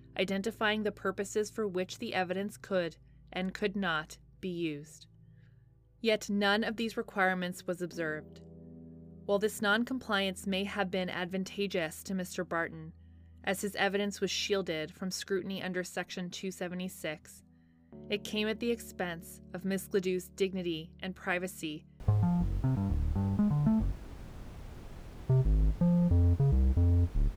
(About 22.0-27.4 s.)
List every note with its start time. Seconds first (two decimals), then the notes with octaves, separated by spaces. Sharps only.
22.08 G#2
22.23 F3
22.40 F#1
22.64 C3
22.77 G2
22.90 D1
23.15 G2
23.39 G#3
23.51 D3
23.66 A3
23.80 F#1
25.29 C3
25.45 G#1
25.81 F3
26.11 F2
26.40 C#3
26.52 C2
26.77 F2
27.15 D1